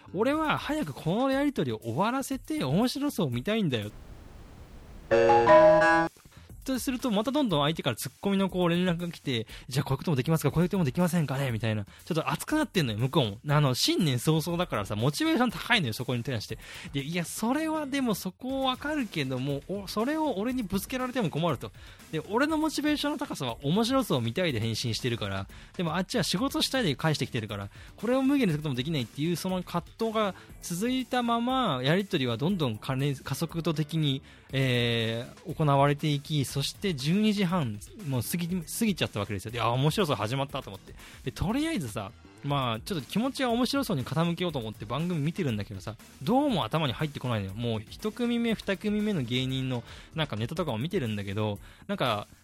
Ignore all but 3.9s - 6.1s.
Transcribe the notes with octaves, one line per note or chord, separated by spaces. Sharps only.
A#2 C#5
G#5
E3 D#5 B5
E3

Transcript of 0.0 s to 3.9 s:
俺は早くこのやり取りを終わらせて面白そう見たいんだよ。